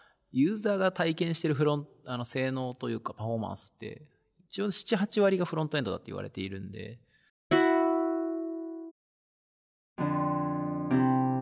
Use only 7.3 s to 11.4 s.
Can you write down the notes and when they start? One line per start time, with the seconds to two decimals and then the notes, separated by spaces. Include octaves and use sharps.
7.51 E4 F#4
9.98 F2 D3
10.91 C3 E4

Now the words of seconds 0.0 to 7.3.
ユーザーが体験してるフロント、あの、性能というかパフォーマンスって、一応7、8割がフロントエンドだって言われているんで、